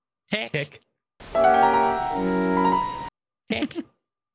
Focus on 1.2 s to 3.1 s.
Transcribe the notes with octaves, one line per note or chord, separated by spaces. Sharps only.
A#3 C#4 G4 E5
F#5
G5
A#5
A#5
F#3 C#4 E4 A#4
B5
A#5
B5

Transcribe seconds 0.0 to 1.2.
Tech. Tech.